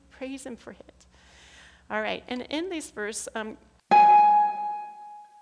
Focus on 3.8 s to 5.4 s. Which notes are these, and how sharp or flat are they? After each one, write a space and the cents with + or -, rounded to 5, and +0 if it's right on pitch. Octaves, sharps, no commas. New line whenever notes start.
G#5 +5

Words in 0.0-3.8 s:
praise Him for it. All right, and in this verse, um,